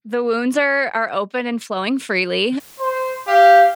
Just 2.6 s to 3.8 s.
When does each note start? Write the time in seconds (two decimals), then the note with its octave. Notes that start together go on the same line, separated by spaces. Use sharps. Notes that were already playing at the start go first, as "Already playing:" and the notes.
2.80 C5
3.28 G4 F5